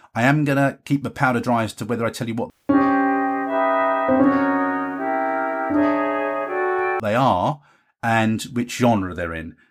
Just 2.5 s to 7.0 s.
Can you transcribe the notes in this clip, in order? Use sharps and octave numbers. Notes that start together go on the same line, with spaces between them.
C#4 G4 C5 D#5
D#4 G4 B4 E5
C4
C#4 D#4 F#4 A#4 C#5
E4 G4 A#4
D4 D#4 G#4 C#5 E5
F#4 A4 D5 G5